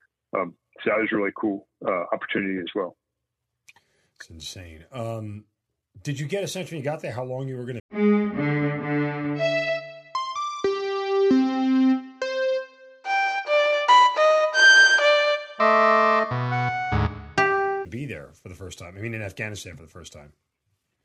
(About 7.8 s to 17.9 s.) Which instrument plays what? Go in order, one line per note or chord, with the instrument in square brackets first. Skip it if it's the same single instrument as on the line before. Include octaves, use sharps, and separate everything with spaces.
[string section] G#3
D3
D3
E5
[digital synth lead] C6
D6
G4
C4
C5
[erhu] G5
D5
B5
D#5
G6
D5
[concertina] A3 D#5 [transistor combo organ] E5 C6 D6
[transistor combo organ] B2
[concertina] F#5
[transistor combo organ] D2 G#2
[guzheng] G4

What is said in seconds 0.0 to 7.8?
Um, so that was a really cool uh, opportunity as well. It's insane. Um, did you get a sense when you got there how long you were going to